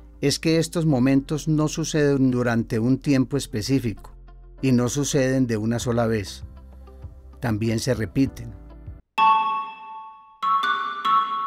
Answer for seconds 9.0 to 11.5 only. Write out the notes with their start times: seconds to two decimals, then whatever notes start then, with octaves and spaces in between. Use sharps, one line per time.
9.18 A5 C#6
10.43 C#6 E6
10.63 D6 F#6
11.05 C#6 E6